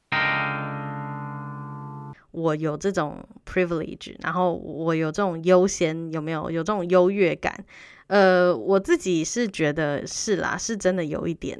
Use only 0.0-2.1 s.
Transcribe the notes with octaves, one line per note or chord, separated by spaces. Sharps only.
C#2 D3 D#5 F5 G5 A#5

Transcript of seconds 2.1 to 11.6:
我有这种 privilege，然后我有这种优先，有没有有这种优越感？呃，我自己是觉得是啦，是真的有一点。